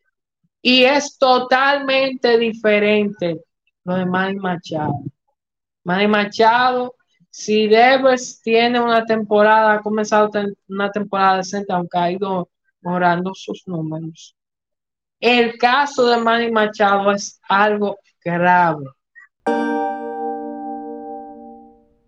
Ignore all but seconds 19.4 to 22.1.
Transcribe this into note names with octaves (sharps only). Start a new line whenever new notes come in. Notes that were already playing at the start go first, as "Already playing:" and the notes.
A#3 D4 A#4 D5 G5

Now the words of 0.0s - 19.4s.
Y es totalmente diferente lo de Manny Machado. Manny Machado, si Devers tiene una temporada, ha comenzado una temporada decente, aunque ha ido mejorando sus números. El caso de Manny Machado es algo grave.